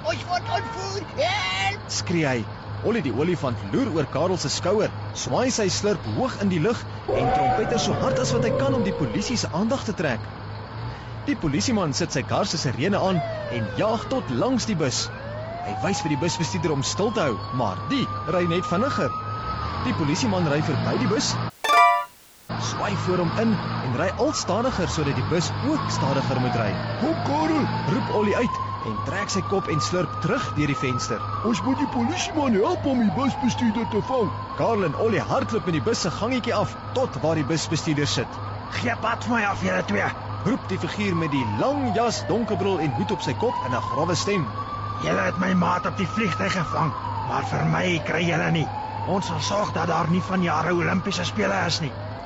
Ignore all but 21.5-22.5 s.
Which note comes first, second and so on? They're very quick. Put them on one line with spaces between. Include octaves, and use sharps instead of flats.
A5 D5 F5 B5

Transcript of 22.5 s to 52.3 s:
swaai voor hom in en ry al stadiger sodat die bus ook stadiger moet ry. Kom Karel, Roep Ollie uit en trek sy kop en slurp terug deur die venster. ons moet die polisieman help om die busbestuurder te vang. Karl en Ollie hardloop met die bus se gangetjie af tot waar die busbestuurder sit. Gee pad vir my af, julle twee. Roep die figuur met die lang jas, donkerbril en hoed op sy kop in 'n grawwe stem. Julle het my maat op die vliegtuig gevang, maar vir my kry julle nie. Ons sal sorg dat daar nie van jare Olimpiese spele is nie.